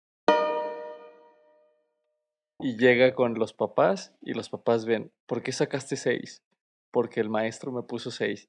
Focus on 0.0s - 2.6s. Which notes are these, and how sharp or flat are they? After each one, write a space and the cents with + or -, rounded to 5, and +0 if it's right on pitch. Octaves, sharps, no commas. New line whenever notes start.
A#4 +30 D#5 -40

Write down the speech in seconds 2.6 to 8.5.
y llega con los papás y los papás ven, ¿por qué sacaste 6? Porque el maestro me puso 6.